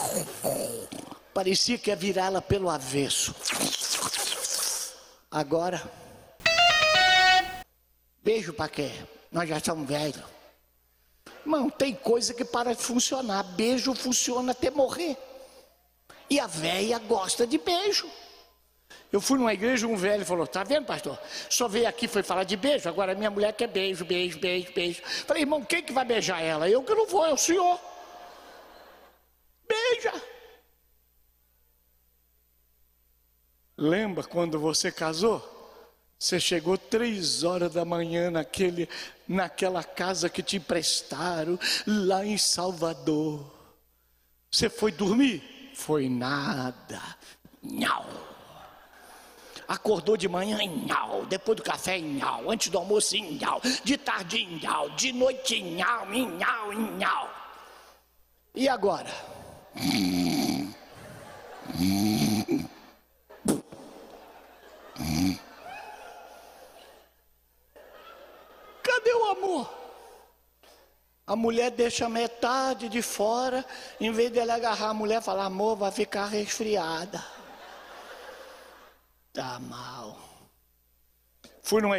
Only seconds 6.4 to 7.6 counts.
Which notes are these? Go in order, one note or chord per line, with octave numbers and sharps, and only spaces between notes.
E5
F5
D#5
D#5
F#4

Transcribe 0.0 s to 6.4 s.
Parecia que ia virar ela pelo avesso. Agora,